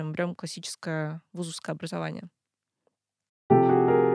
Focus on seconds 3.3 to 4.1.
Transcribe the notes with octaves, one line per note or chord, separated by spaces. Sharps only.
C3 F3 G4 A4
F#4 G#4
G#4 A#4